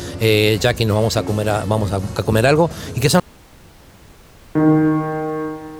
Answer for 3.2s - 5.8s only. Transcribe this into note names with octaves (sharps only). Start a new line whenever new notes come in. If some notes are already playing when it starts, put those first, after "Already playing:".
D#3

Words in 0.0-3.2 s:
eh, ya que nos vamos a comer, vamos a, comer algo, y quizás